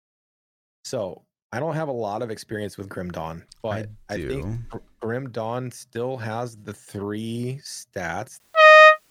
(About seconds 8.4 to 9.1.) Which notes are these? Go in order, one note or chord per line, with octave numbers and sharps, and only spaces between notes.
D#5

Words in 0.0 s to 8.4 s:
So I don't have a lot of experience with Grim Dawn, but I, do. think Grim Dawn still has the three stats.